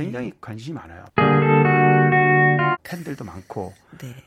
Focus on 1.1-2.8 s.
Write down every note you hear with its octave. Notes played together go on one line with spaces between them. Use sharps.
D3 G3 A#3 G#4
A4
F#4
F#4
F4